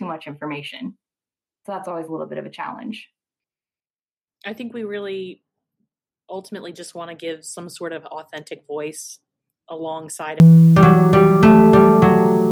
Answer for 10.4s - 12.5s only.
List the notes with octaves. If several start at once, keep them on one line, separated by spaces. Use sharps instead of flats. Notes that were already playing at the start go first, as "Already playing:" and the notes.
Already playing: E3
G3
F#3
G3
A3
G3
F#3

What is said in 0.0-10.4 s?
much information. So that's always a little bit of a challenge. I think we really ultimately just want to give some sort of authentic voice alongside